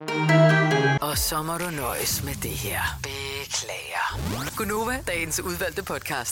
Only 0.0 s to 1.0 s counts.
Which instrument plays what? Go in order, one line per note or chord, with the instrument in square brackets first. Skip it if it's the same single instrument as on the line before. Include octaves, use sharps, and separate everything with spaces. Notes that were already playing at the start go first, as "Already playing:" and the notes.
Already playing: [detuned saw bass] D#3
[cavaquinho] A#4
E4 E5
G4 G5
[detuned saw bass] C#3 [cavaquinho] G#4 G#5